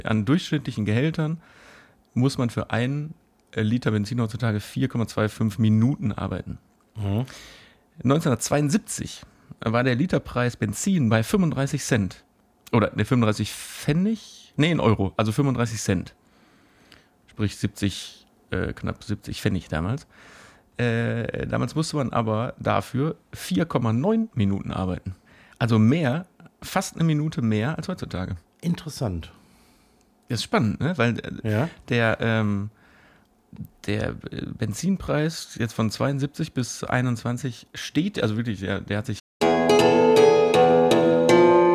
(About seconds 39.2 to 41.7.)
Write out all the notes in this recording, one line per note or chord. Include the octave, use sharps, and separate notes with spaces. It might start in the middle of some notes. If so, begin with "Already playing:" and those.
E2 G#4
G#4
E2 A4
E2 G#4
E2
E2
F3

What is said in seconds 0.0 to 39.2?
An durchschnittlichen Gehältern muss man für einen Liter Benzin heutzutage 4,25 Minuten arbeiten. Mhm. 1972 war der Literpreis Benzin bei 35 Cent. Oder ne, 35 Pfennig? Nee, in Euro, also 35 Cent. Sprich 70, äh, knapp 70 Pfennig damals. Äh, damals musste man aber dafür 4,9 Minuten arbeiten. Also mehr fast eine Minute mehr als heutzutage. Interessant. Das ist spannend, ne? Weil äh, Ja. der, ähm, der äh, Benzinpreis jetzt von 72 bis 21 steht, also wirklich, der, der hat sich